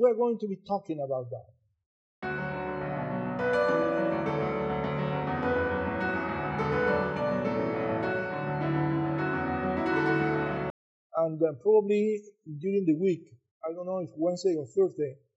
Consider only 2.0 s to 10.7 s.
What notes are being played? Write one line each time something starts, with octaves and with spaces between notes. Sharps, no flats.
D2 F#4
F#3
D3
D3
B1
B2
F#3
B1
B1 B4
B1 D5
E3 D5
B1
F#3
D2
D2 A4
D2
F#3
D2
D2
F#3
F#1
E2
F#1 B4
E2
F#3
A2
F#3 F#4
A1
D2
E1
D3 A4
D3 B4
F#3 D5
F#3
B2 D5
F#3
A2 A4
E3
B1
A2
F#3 F#4
F#3
D3
D2
D3 E4
F#1
D3
F#2
F#3 F#4
E2
E2
F#3
F#3 E4
F#4
D3 A4
D3 F#4
D2
B1
F#3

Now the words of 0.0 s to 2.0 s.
We're going to be talking about that.